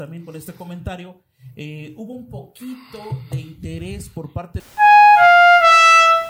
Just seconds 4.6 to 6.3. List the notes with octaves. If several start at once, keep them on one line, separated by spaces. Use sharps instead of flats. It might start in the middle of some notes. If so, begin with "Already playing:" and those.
G#5
F5
E5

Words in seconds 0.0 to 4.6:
también con este comentario, eh, hubo un poquito de interés por parte